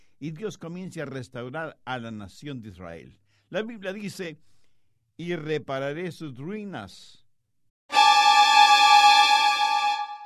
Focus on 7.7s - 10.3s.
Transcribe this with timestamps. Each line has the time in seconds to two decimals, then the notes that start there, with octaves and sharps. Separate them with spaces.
7.90 G#5 A5 D6